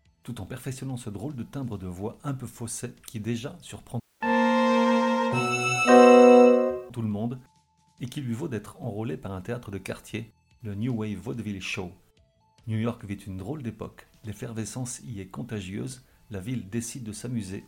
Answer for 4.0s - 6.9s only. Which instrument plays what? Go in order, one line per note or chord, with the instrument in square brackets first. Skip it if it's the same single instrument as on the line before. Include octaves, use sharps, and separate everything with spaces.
[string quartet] A#3 A#4 C5 [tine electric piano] A5
[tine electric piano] B2 [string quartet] F#5 E6
[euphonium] B3 [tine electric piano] F#4 C5 D#5